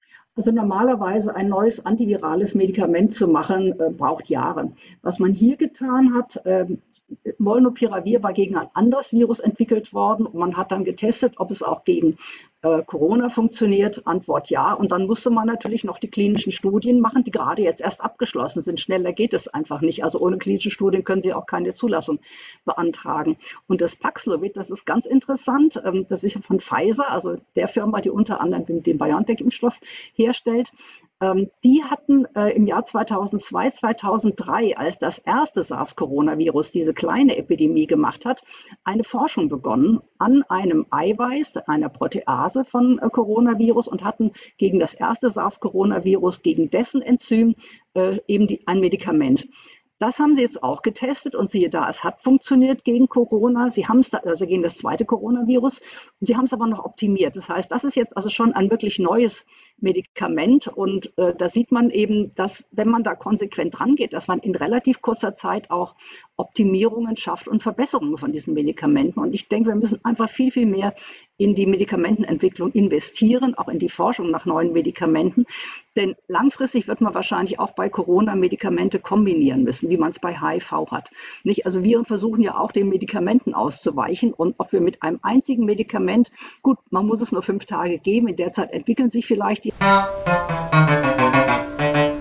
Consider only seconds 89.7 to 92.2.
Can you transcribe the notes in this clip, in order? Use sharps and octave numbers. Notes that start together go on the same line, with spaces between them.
G3
F3
E3
D#3
D3
C3
B2
C3
A#2
D3
D3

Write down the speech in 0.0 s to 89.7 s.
Also normalerweise ein neues antivirales Medikament zu machen, äh, braucht Jahre. Was man hier getan hat, äh, Molnupiravir war gegen ein anderes Virus entwickelt worden und man hat dann getestet, ob es auch gegen äh, Corona funktioniert. Antwort ja. Und dann musste man natürlich noch die klinischen Studien machen, die gerade jetzt erst abgeschlossen sind. Schneller geht es einfach nicht. Also ohne klinische Studien können Sie auch keine Zulassung beantragen. Und das Paxlovid, das ist ganz interessant. Ähm, das ist ja von Pfizer, also der Firma, die unter anderem den BioNTech-Impfstoff herstellt. Ähm, die hatten äh, im Jahr 2002, 2003, als das erste SARS-Coronavirus diese kleine Epidemie gemacht hat, eine Forschung begonnen an einem Eiweiß, einer Protease von äh, Coronavirus und hatten gegen das erste SARS-Coronavirus, gegen dessen Enzym äh, eben ein Medikament. Das haben sie jetzt auch getestet und siehe da, es hat funktioniert gegen Corona. Sie haben es, also gegen das zweite Coronavirus. Sie haben es aber noch optimiert. Das heißt, das ist jetzt also schon ein wirklich neues Medikament. Und äh, da sieht man eben, dass wenn man da konsequent rangeht, dass man in relativ kurzer Zeit auch Optimierungen schafft und Verbesserungen von diesen Medikamenten. Und ich denke, wir müssen einfach viel, viel mehr in die Medikamentenentwicklung investieren, auch in die Forschung nach neuen Medikamenten. Denn langfristig wird man wahrscheinlich auch bei Corona Medikamente kombinieren müssen, wie man es bei HIV hat. Nicht? Also wir versuchen ja auch den Medikamenten auszuweichen und ob wir mit einem einzigen Medikament, gut, man muss es nur fünf Tage geben, in der Zeit entwickeln sich vielleicht die